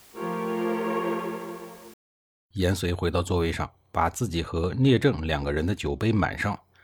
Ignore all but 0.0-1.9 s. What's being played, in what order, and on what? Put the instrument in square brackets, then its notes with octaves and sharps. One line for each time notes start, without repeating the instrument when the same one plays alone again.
[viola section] F3 A3 F4 G4 A#4 C#5